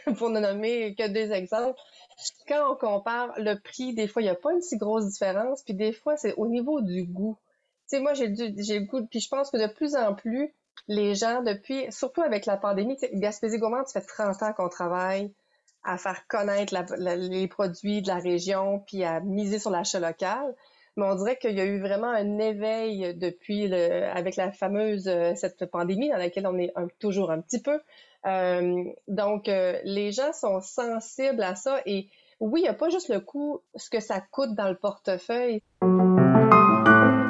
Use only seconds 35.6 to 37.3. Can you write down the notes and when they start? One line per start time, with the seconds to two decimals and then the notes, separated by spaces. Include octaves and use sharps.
35.82 F#3
35.99 F#3
36.17 C3
36.35 A3
36.51 G3 C6 D#6
36.69 A2
36.86 A2 D6 F#6
37.02 C4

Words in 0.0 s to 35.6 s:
pour ne nommer que deux exemples, quand on compare le prix, des fois, il n'y a pas une si grosse différence, puis des fois, c'est au niveau du goût. Tu sais, moi, j'ai le goût, puis je pense que de plus en plus, les gens, depuis, surtout avec la pandémie, Gaspésie Gourmand, ça fait 30 ans qu'on travaille à faire connaître les produits de la région, puis à miser sur l'achat local mais on dirait qu'il y a eu vraiment un éveil depuis le, avec la fameuse euh, cette pandémie dans laquelle on est toujours un petit peu. Euh, donc, euh, les gens sont sensibles à ça et oui, il n'y a pas juste le coût, ce que ça coûte dans le portefeuille,